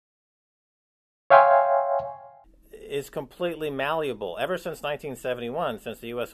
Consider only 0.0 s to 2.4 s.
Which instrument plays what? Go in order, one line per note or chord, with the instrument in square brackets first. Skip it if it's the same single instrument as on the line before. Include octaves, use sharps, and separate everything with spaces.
[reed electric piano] C#5 E5 F5 G5 G#5 C6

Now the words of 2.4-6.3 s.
is completely malleable. Ever since 1971, since the U.S.